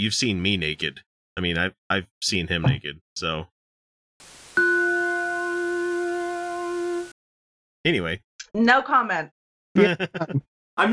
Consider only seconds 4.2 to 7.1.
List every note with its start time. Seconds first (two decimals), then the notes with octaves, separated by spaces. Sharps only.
4.57 F4 F#6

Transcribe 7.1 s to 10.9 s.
anyway, no comment. I'm